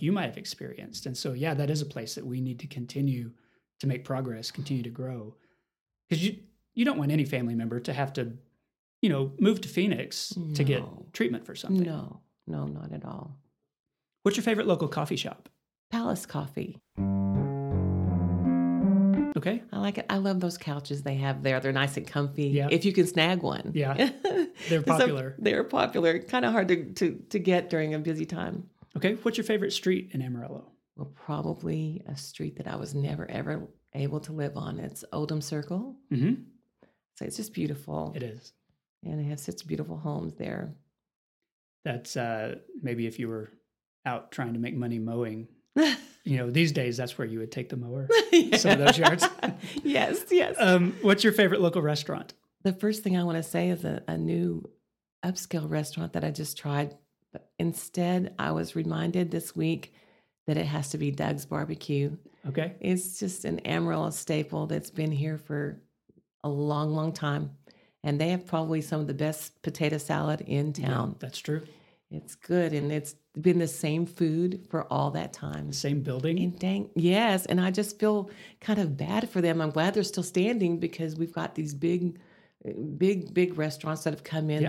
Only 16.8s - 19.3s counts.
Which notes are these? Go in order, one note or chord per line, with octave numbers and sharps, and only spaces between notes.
G2
C#3
F#2
F3
C4
G3
D4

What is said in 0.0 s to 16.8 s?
you might have experienced. And so, yeah, that is a place that we need to continue to make progress, continue to grow. Because you, you don't want any family member to have to, you know, move to Phoenix to get treatment for something. No, no, not at all. What's your favorite local coffee shop? Palace Coffee.